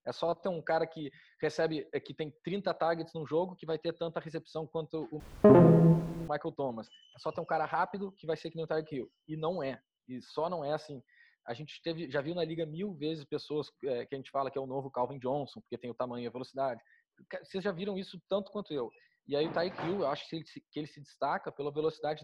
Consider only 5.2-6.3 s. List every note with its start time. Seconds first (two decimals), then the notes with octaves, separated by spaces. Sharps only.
5.44 G#3
5.49 C3
5.54 F3
5.60 E3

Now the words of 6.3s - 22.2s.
Michael Thomas. É só ter um cara rápido, que vai ser que nem o Tyreek Hill. E não é. E só não é assim. A gente teve, já viu na liga mil vezes pessoas é, que a gente fala que é o novo Calvin Johnson, porque tem o tamanho e a velocidade. Vocês já viram isso tanto quanto eu. E aí o Tyreek Hill, eu acho que ele, que ele se destaca pela velocidade